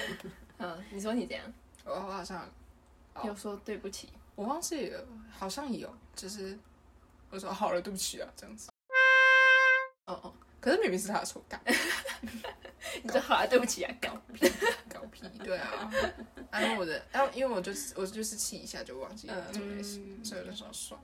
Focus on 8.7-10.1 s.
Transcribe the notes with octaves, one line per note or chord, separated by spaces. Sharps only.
C5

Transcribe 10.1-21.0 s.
哦哦，可是明明是他的错，干，你说好了，对不起啊，搞屁，搞屁，对啊，然后我的，然后因为我就是我就是气一下就忘记了，做这件事，所以我就说算。